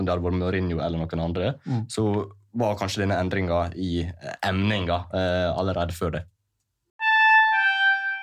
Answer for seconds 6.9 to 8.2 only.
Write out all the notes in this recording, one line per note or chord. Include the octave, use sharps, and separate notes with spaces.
A5
G5